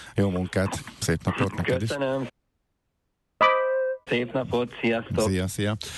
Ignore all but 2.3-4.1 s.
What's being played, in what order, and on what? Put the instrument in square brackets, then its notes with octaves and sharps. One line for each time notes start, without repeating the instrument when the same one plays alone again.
[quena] C5 [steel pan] D#5 B5 D6